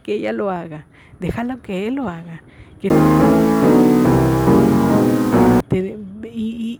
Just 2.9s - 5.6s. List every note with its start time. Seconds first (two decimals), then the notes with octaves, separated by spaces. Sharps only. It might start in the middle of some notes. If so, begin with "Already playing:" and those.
Already playing: D#2 D#3 G#3 C4 F4
3.20 E3 A3 C#4
3.62 D3 F#3 B3 D#4
4.04 C2 C3 E3
4.47 F#2 C#3 E3 G3 A#3
4.89 B2 G#3 C4 D#4
5.32 B1 A#2 F#3 B3